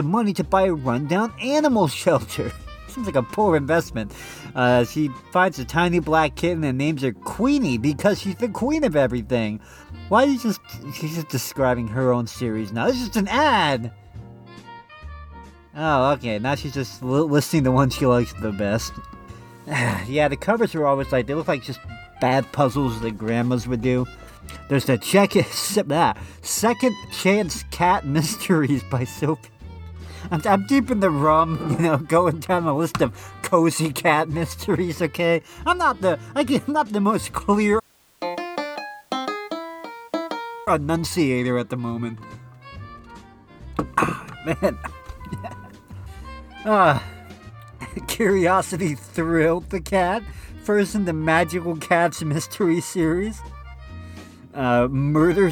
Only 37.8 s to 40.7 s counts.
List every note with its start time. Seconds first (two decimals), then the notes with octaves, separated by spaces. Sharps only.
38.22 F3
38.38 F4
38.58 D4
38.78 G#5
39.12 C4
39.28 G#4
39.51 E4
39.84 A#4
40.14 E4
40.31 A#4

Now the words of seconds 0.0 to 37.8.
money to buy a rundown animal shelter. Seems like a poor investment. Uh, she finds a tiny black kitten and names her Queenie because she's the queen of everything. Why are you just. She's just describing her own series now. This is just an ad! Oh, okay. Now she's just li- listing the ones she likes the best. yeah, the covers are always like. They look like just bad puzzles that grandmas would do. There's the check that Second Chance Cat Mysteries by Sophie. I'm, I'm deep in the rum, you know, going down a list of cozy cat mysteries. Okay, I'm not the I'm not the most clear